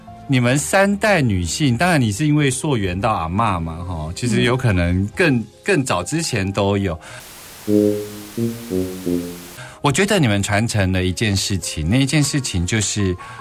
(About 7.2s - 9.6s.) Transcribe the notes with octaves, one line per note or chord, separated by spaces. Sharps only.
G#2
A#2
F#2
F2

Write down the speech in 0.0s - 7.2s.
你们三代女性，当然你是因为溯源到阿妈嘛，哈，其实有可能更更早之前都有。